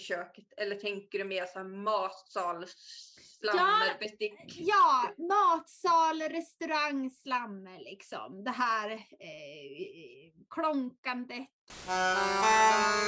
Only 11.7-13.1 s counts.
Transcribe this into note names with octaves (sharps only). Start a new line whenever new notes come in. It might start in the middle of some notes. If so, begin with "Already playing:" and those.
F#3
G3
A3
G#3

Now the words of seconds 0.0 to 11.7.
köket, eller tänker du mer så här matsal, slammer, bestick? Ja, matsal, restaurang, slammer liksom. Det här eh, klonkandet